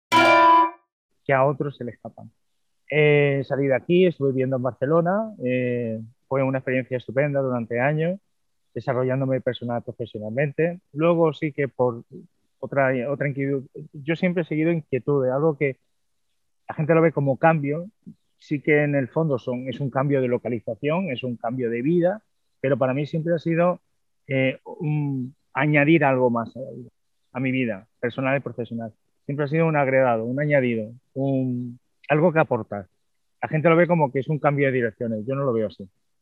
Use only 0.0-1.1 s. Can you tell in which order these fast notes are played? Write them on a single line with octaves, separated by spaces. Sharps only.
E4 F4 G5 D5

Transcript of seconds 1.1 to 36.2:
que a otros se le escapan. Eh, salí de aquí, estuve viviendo en Barcelona, eh, fue una experiencia estupenda durante años, desarrollándome personal profesionalmente. Luego sí que por otra, otra inquietud, yo siempre he seguido inquietudes, algo que la gente lo ve como cambio, sí que en el fondo son, es un cambio de localización, es un cambio de vida, pero para mí siempre ha sido eh, añadir algo más a, mi vida personal y profesional. Siempre ha sido un agregado, un añadido, un, algo que aportar. La gente lo ve como que es un cambio de direcciones, yo no lo veo así.